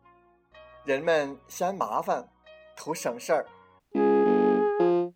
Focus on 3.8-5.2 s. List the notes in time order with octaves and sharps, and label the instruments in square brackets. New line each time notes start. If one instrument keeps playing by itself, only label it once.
[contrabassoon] C#2 [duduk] G#4
[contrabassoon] G1
F3